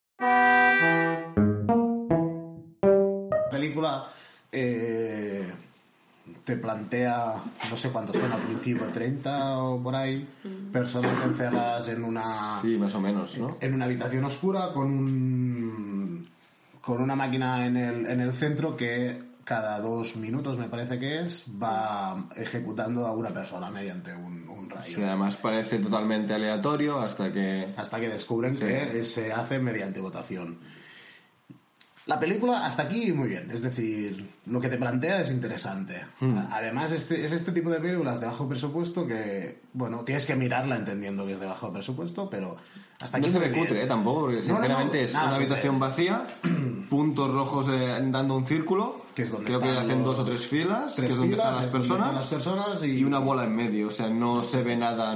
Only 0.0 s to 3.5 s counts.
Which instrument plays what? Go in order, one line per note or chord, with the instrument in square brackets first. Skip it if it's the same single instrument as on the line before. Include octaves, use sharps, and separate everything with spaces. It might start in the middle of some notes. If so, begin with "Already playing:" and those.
[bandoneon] B3 [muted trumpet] G4
[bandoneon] E3
[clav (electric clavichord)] G#2
A#3
E3
G3
D#5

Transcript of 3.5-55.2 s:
película eh, te plantea, no sé cuántos son al principio, 30 o por ahí, personas encerradas en una, Sí, más o menos, ¿no? en una habitación oscura con un con una máquina en el, en el centro que cada dos minutos me parece que es va ejecutando a una persona mediante un, un rayo Sí, además parece totalmente aleatorio hasta que... hasta que descubren Sí. que se hace mediante votación. La película hasta aquí muy bien, es decir, lo que te plantea es interesante. Hmm. Además este, es este tipo de películas de bajo presupuesto que, bueno, tienes que mirarla entendiendo que es de bajo presupuesto, pero hasta aquí No se muy ve bien. cutre, ¿eh? Tampoco, porque No, no, no, sinceramente es nada, una cutre. habitación vacía, puntos rojos eh, dando un círculo, Que es donde creo que hacen dos o tres filas, tres que es donde filas, están las personas, están las personas y- y una bola en medio, o sea, no se ve nada,